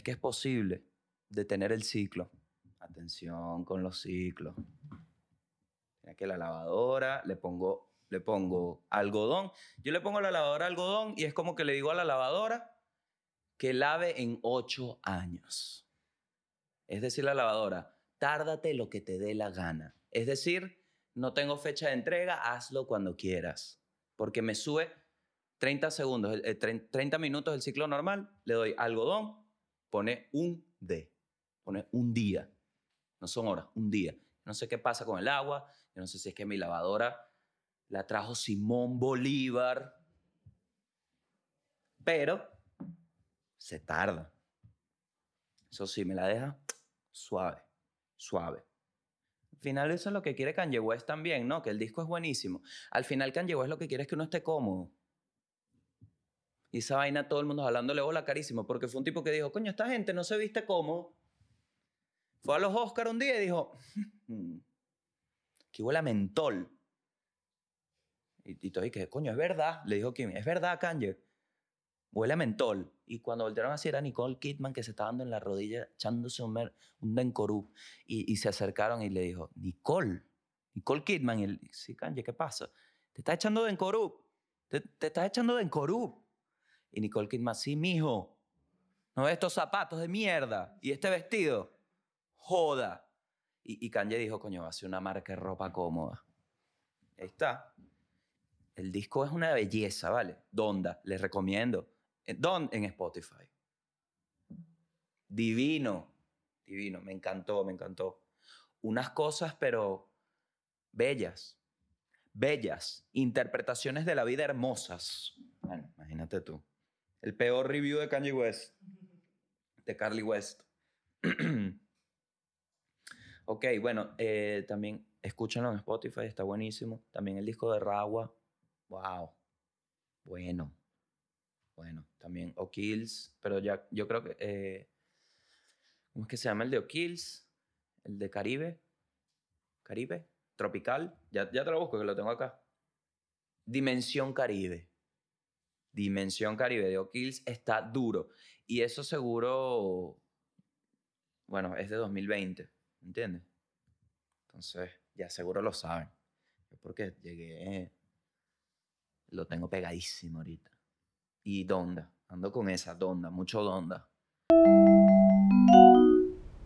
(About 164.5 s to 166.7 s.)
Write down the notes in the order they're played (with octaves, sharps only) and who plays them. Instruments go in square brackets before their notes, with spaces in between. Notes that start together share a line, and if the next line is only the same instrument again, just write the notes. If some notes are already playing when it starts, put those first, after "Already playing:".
Already playing: [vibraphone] E4 E5
G3
G3
G3
G3
B3
F5
F#4 F#5
D#4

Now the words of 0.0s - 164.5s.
que es posible detener el ciclo. Atención con los ciclos. Mira que la lavadora, le pongo, le pongo algodón. Yo le pongo la lavadora algodón y es como que le digo a la lavadora que lave en ocho años. Es decir, la lavadora, tárdate lo que te dé la gana. Es decir, no tengo fecha de entrega, hazlo cuando quieras. Porque me sube 30 segundos, el- el trein- 30 minutos del ciclo normal, le doy algodón, pone un D, pone un día. No son horas, un día. No sé qué pasa con el agua, yo no sé si es que mi lavadora la trajo Simón Bolívar, pero se tarda. Eso sí, me la deja suave, suave. Al final eso es lo que quiere Kanye West también, ¿no? Que el disco es buenísimo. Al final Kanye West lo que quiere es que uno esté cómodo. Y esa vaina todo el mundo hablándole bola carísimo, porque fue un tipo que dijo, coño, esta gente no se viste cómodo. Fue a los Oscar un día y dijo, "Mm, que huele a mentol. Y, y todo, que, coño, es verdad, le dijo Kim, es verdad, Kanye. Huele a mentol. Y cuando voltearon así era Nicole Kidman que se estaba dando en la rodilla echándose un, mer- un Dencorú. Y, y se acercaron y le dijo, Nicole, Nicole Kidman. Y él, sí, Kanye, ¿qué pasa? Te estás echando Dencorú. Te, te estás echando Dencorú. Y Nicole Kidman, sí, mijo. ¿No ves estos zapatos de mierda? ¿Y este vestido? Joda. Y, y Kanye dijo, coño, va a ser una marca de ropa cómoda. Ahí está. El disco es una belleza, ¿vale? Donda, les recomiendo. Eh, Don en Spotify. Divino, divino, me encantó, me encantó. Unas cosas, pero bellas, bellas, interpretaciones de la vida hermosas. Bueno, imagínate tú. El peor review de Kanye West, de Carly West. ok, bueno, eh, también escúchenlo en Spotify, está buenísimo. También el disco de Rawa, wow, bueno, bueno. También O'Kills, pero ya yo creo que, eh, ¿cómo es que se llama el de O'Kills? El de Caribe, Caribe, Tropical, ya, ya te lo busco que lo tengo acá. Dimensión Caribe. Dimensión Caribe de O'Kills está duro. Y eso seguro, bueno, es de 2020, ¿entiendes? Entonces, ya seguro lo saben. Yo porque llegué, lo tengo pegadísimo ahorita. Y Donda, ando con esa, Donda, mucho Donda.